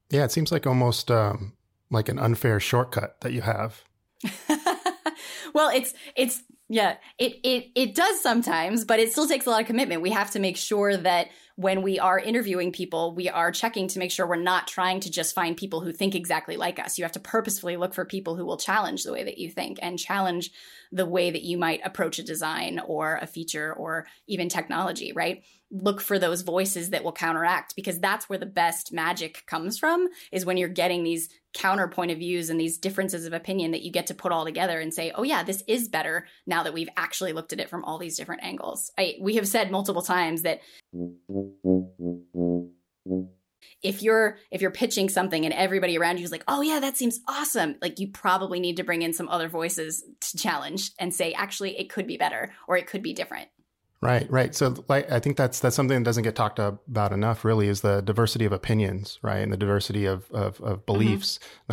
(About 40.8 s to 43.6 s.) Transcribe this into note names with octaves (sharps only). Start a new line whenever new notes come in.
F2
G2
F#2
F2
F2
F#2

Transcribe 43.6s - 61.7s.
if you're if you're pitching something and everybody around you is like, "Oh yeah, that seems awesome." Like you probably need to bring in some other voices to challenge and say, "Actually, it could be better or it could be different." Right, right. So, like, I think that's that's something that doesn't get talked about enough. Really, is the diversity of opinions, right, and the diversity of of, of beliefs, mm-hmm.